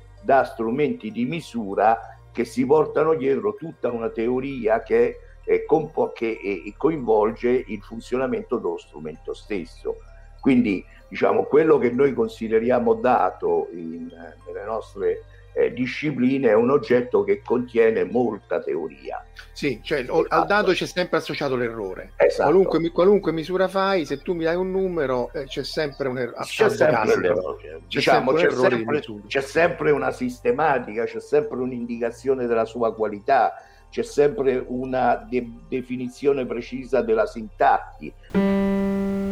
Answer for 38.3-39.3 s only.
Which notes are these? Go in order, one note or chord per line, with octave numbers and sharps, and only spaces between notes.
G3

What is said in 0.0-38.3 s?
da strumenti di misura che si portano dietro tutta una teoria che, è compo- che è, coinvolge il funzionamento dello strumento stesso. Quindi diciamo quello che noi consideriamo dato in, nelle nostre eh, discipline è un oggetto che contiene molta teoria. Sì, cioè esatto. al dato c'è sempre associato l'errore. Esatto. Qualunque, qualunque, misura fai, se tu mi dai un numero, eh, c'è sempre un errore. C'è, diciamo, c'è, sempre, c'è sempre una sistematica, c'è sempre un'indicazione della sua qualità, c'è sempre una de- definizione precisa della sintassi